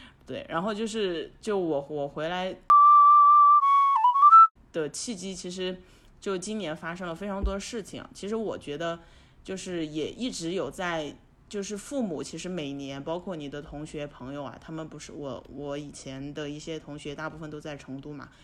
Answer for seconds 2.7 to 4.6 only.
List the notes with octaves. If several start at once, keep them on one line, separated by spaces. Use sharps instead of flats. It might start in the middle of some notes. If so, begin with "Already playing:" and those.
Already playing: D6
C#6
A5
B5
C#6
D6
E6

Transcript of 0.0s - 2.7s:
对，然后就是就我我回来